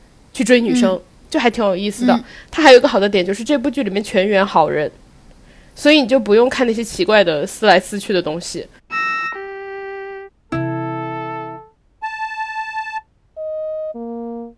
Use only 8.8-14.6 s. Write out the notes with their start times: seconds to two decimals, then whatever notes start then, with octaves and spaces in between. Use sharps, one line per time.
8.92 E6 A#6
9.35 G4
10.52 C3 E3 E4 A4
12.03 A5
13.37 D#5
13.95 A#3